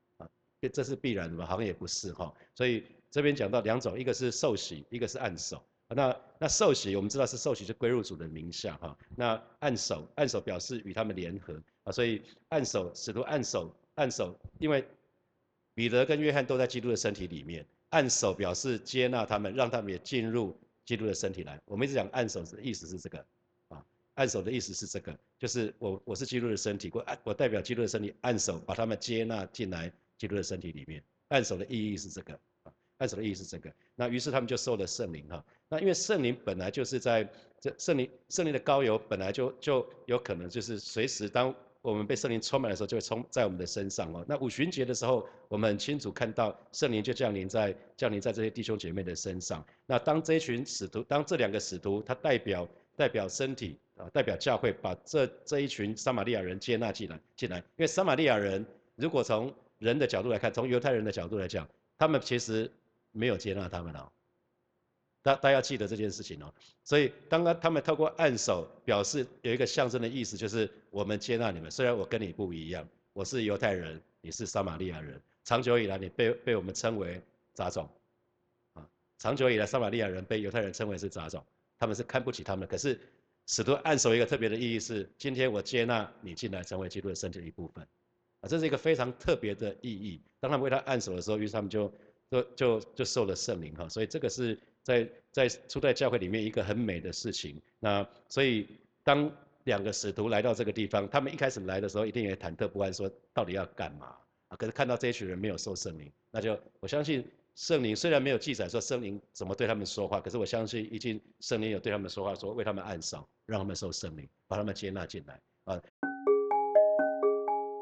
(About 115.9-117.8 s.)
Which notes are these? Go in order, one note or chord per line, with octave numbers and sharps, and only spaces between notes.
C#4
G#4
G#5
D#5
C#4
G#4
G#5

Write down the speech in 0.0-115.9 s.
啊，这是必然的吗？好像也不是哈。所以这边讲到两种，一个是受洗，一个是按手。那那受洗，我们知道是受洗是归入主的名下哈。那按手，按手表示与他们联合啊，所以按手使徒按手按手，因为彼得跟约翰都在基督的身体里面，按手表示接纳他们，让他们也进入基督的身体来。我们一直讲按手的意思是这个啊，按手的意思是这个，就是我我是基督的身体，我我代表基督的身体按手，把他们接纳进来基督的身体里面。按手的意义是这个啊。按手的意义是这个，那于是他们就受了圣灵哈。那因为圣灵本来就是在这圣灵圣灵的高油本来就就有可能就是随时当我们被圣灵充满的时候就会充在我们的身上哦。那五旬节的时候，我们很清楚看到圣灵就降临在降临在这些弟兄姐妹的身上。那当这一群使徒，当这两个使徒，他代表代表身体啊，代表教会，把这这一群撒玛利亚人接纳进来进来。因为撒玛利亚人如果从人的角度来看，从犹太人的角度来讲，他们其实。没有接纳他们哦，大大家要记得这件事情哦。所以，刚刚他们透过按手表示有一个象征的意思，就是我们接纳你们。虽然我跟你不一样，我是犹太人，你是撒玛利亚人，长久以来你被被我们称为杂种啊。长久以来，撒玛利亚人被犹太人称为是杂种，他们是看不起他们。可是，使徒按手一个特别的意义是，今天我接纳你进来，成为基督的身体的一部分啊，这是一个非常特别的意义。当他们为他按手的时候，于是他们就。就就就受了圣灵哈，所以这个是在在初代教会里面一个很美的事情。那所以当两个使徒来到这个地方，他们一开始来的时候一定也忐忑不安，说到底要干嘛啊？可是看到这一群人没有受圣灵，那就我相信圣灵虽然没有记载说圣灵怎么对他们说话，可是我相信已经圣灵有对他们说话，说为他们暗扫，让他们受圣灵，把他们接纳进来啊。